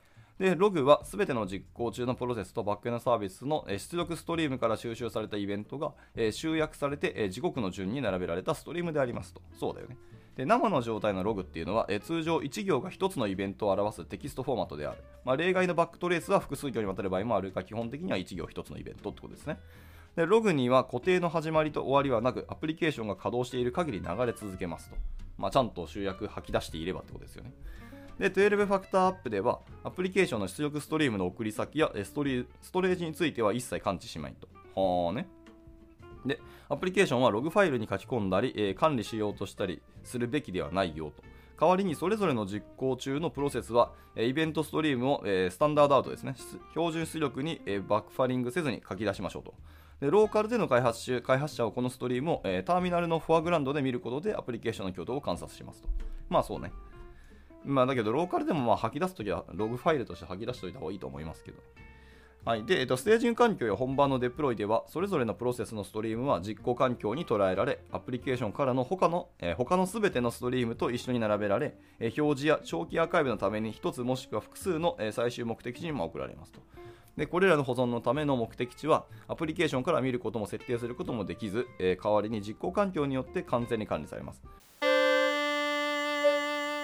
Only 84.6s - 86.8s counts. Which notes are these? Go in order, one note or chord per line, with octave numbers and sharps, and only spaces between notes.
D4 C5
D5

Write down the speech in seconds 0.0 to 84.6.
でログは全ての実行中のプロセスとバックエンドサービスの出力ストリームから収集されたイベントが集約されて時刻の順に並べられたストリームでありますと。そうだよね。で生の状態のログっていうのは、え通常1行が1つのイベントを表すテキストフォーマットである、まあ、例外のバックトレースは複数行にわたる場合もあるが基本的には1行1つのイベントってことですね でログには固定の始まりと終わりはなくアプリケーションが稼働している限り流れ続けますと、まあ、ちゃんと集約吐き出していればってことですよね で、12 Factor App では、アプリケーションの出力ストリームの送り先やストリストレージについては一切関知しないと。はあね。で、アプリケーションはログファイルに書き込んだり、えー、管理しようとしたりするべきではないよと。代わりにそれぞれの実行中のプロセスは、えイベントストリームを、え、スタンダードアウトですね、標準出力に、え、バックファリングせずに書き出しましょうと。でローカルでの開発中開発者はこのストリームを、え、ターミナルのフォアグラウンドで見ることでアプリケーションの挙動を観察しますと。まあそうね。まあだけど、ローカルでもまあ吐き出すときはログファイルとして吐き出しておいた方がいいと思いますけど。はい。で、えっと、ステージング環境や本番のデプロイでは、それぞれのプロセスのストリームは実行環境に捉えられ、アプリケーションからの他の、えー、他のすべてのストリームと一緒に並べられ、えー、表示や長期アーカイブのために1つもしくは複数の、えー、最終目的地にも送られますと。で、これらの保存のための目的地は、アプリケーションから見ることも設定することもできず、えー、代わりに実行環境によって完全に管理されます。